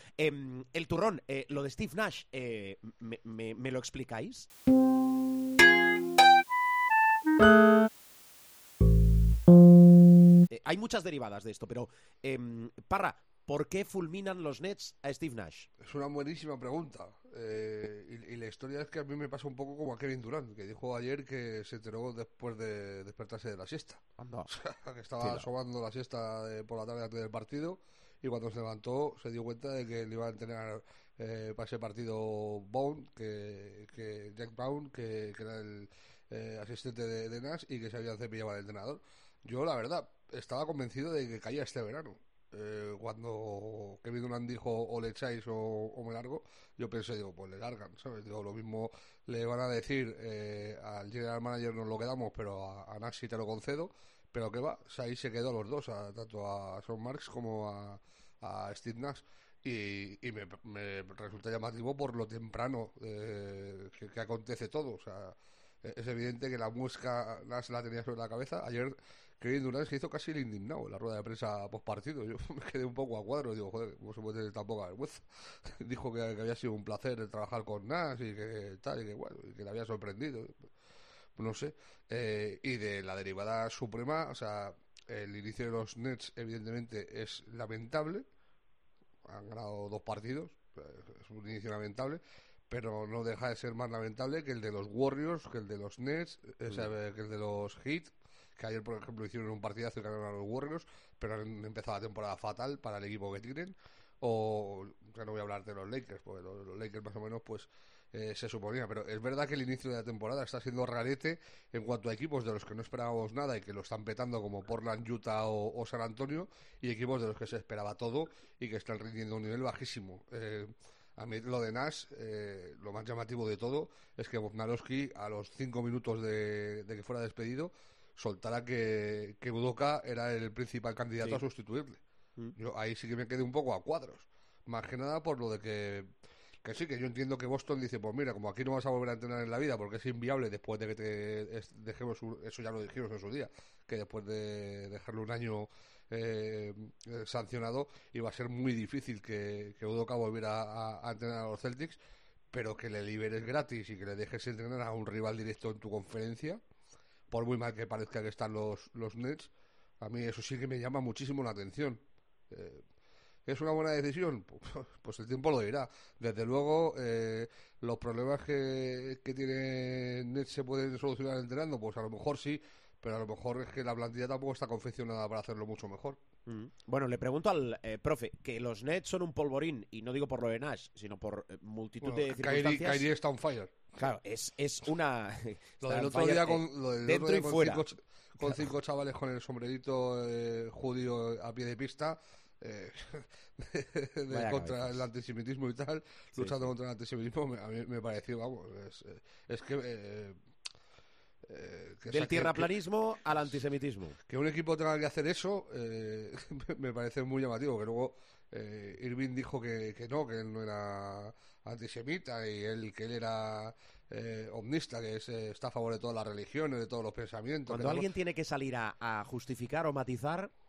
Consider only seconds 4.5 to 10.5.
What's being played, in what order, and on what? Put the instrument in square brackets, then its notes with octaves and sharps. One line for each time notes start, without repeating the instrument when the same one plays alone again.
[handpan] C4
[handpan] F4 [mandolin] G#4
[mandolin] G5
[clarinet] B5
A5
D#4
[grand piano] A3 F#6 [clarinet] G#4
[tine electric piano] A1
F3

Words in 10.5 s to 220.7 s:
Eh, hay muchas derivadas de esto, pero em, Parra, ¿por qué fulminan los Nets a Steve Nash? Es una buenísima pregunta. Eh, y, y la historia es que a mí me pasa un poco como a Kevin Durant, que dijo ayer que se enteró después de despertarse de la siesta. Anda. que estaba asomando la siesta de- por la tarde antes del partido y cuando se levantó se dio cuenta de que le iban a tener eh, para ese partido Bone, que, que Jack Brown, que, que era el eh, asistente de, de Nash y que se había cepillado al entrenador. Yo, la verdad, estaba convencido de que caía este verano. Eh, cuando Kevin Durant dijo o le echáis o, o me largo, yo pensé, digo, pues le largan, ¿sabes? Digo, lo mismo le van a decir eh, al general manager nos lo quedamos, pero a, a te lo concedo, pero que va, ahí se quedó los dos, a- tanto a Son Marks como a, a Steve Nash. Y, y me, me resulta llamativo por lo temprano eh, que, que acontece todo. O sea, es evidente que la muesca Nash la tenía sobre la cabeza. Ayer Kevin Durant se hizo casi el indignado la rueda de prensa post partido. Yo me quedé un poco a cuadro. Digo, joder, ¿cómo se puede tener tan poca vergüenza? Dijo que, que había sido un placer trabajar con Nash y que tal, y que bueno, y que le había sorprendido. No sé. Eh, y de la derivada suprema, o sea, el inicio de los Nets, evidentemente, es lamentable. Han ganado dos partidos, eh, es un inicio lamentable pero no deja de ser más lamentable que el de los Warriors, que el de los Nets, eh, o sea, que el de los Heat, que ayer, por ejemplo, hicieron un partidazo y ganaron a los Warriors, pero han empezado la temporada fatal para el equipo que tienen. O, ya no voy a hablar de los Lakers, porque los, los Lakers más o menos, pues, eh, se suponía. Pero es verdad que el inicio de la temporada está siendo rarete en cuanto a equipos de los que no esperábamos nada y que lo están petando como Portland, Utah o, o San Antonio, y equipos de los que se esperaba todo y que están rindiendo un nivel bajísimo. Eh, a mí lo de Nash, eh, lo más llamativo de todo es que Bobnarowski a los cinco minutos de, de que fuera despedido soltara que, que Udoka era el principal candidato Sí. a sustituirle. Yo ahí sí que me quedé un poco a cuadros. Más que nada por lo de que que sí, que yo entiendo que Boston dice, pues mira, como aquí no vas a volver a entrenar en la vida porque es inviable después de que te dejemos, eso ya lo dijimos en su día, que después de dejarlo un año eh, eh, sancionado iba a ser muy difícil que, que Udoka volviera a, a entrenar a los Celtics, pero que le liberes gratis y que le dejes entrenar a un rival directo en tu conferencia, por muy mal que parezca que están los, los Nets, a mí eso sí que me llama muchísimo la atención. Eh, ¿Es una buena decisión? Pues, pues el tiempo lo dirá. Desde luego, eh, los problemas que, que tiene Nets se pueden solucionar entrenando, pues a lo mejor sí, pero a lo mejor es que la plantilla tampoco está confeccionada para hacerlo mucho mejor. Mm. Bueno, le pregunto al eh, profe que los Nets son un polvorín, y no digo por lo de Nash, sino por eh, multitud Bueno, de Kyrie, circunstancias. Kyrie está on fire. Claro, es, es una... Lo está del otro fire, día eh, con, lo del dentro otro día y con fuera. cinco, con cinco chavales con el sombrerito eh, judío a pie de pista eh, de- contra cabezas. el antisemitismo y tal, luchando contra el antisemitismo, me- a mí me pareció, vamos, es, eh, es que... eh, eh, que, Del tierraplanismo al antisemitismo. que un equipo tenga que hacer eso eh, me parece muy llamativo. Que luego eh, Irving dijo que, que no, que él no era antisemita y él que él era eh, omnista, que es, está a favor de todas las religiones, de todos los pensamientos. Cuando que no- alguien tiene que salir a, a justificar o matizar,